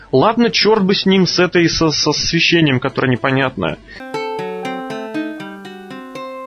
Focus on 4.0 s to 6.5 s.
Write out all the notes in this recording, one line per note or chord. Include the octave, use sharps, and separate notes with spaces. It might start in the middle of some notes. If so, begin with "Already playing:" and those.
Already playing: C4
A4
F#3
C4
A3
D#4
G3
F#4
C4
C5